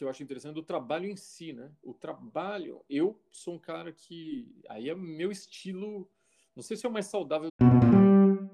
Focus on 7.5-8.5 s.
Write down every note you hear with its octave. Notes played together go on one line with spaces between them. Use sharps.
B2
B2
A#2
G3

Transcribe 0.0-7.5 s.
eu acho interessante do trabalho em si, né? O trabalho, eu sou um cara que aí é meu estilo, não sei se é o mais saudável